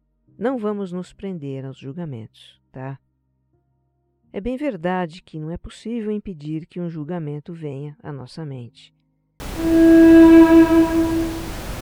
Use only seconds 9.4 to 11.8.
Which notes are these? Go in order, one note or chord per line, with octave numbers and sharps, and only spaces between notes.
E4